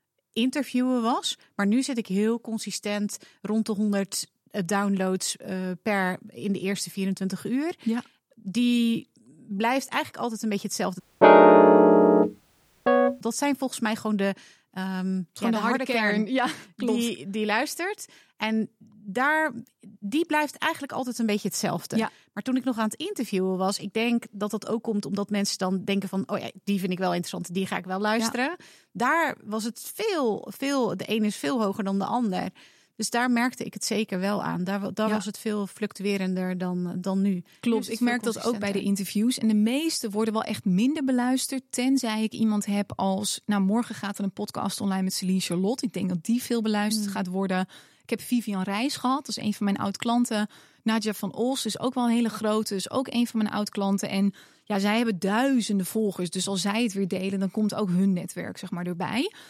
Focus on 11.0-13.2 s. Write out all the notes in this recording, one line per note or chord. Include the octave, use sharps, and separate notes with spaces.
F#3 A3 D4 D#4 G#4 A#4
B3 C#5